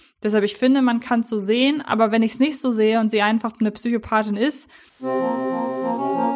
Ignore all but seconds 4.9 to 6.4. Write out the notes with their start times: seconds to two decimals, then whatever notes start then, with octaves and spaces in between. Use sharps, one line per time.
5.02 C3 C4
5.18 F3 A#3
5.34 C3
5.49 F3 A#3
5.66 C3
5.81 F3 A#3
5.97 C3 C#4
6.13 F3 A#3